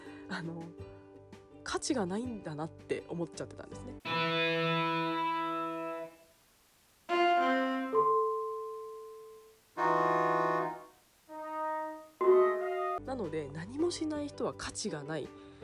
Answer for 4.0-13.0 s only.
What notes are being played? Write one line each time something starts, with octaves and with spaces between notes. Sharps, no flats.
E4 B4
F4
C4
A4 C6
E3 D#4 F4 F#4
D#4
G#3 A3 F#4 D#5
D#5 F5